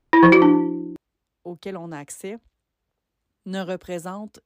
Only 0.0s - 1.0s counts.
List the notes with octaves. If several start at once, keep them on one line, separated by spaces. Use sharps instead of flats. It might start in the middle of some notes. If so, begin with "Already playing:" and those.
E4
F3
F#4
D4